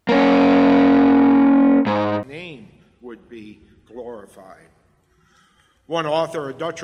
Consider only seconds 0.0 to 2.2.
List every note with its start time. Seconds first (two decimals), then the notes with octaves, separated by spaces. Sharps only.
0.09 A#3 C#4
1.87 G#2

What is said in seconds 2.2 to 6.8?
name would be glorified. One author, a Dutch